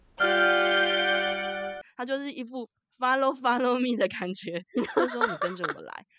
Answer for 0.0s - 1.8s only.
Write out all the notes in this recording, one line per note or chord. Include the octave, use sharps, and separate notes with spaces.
G3 F4 G4 D5 F#5 F6 G6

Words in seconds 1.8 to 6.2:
他就是一副 follow follow me 的感觉，就说你跟着我来。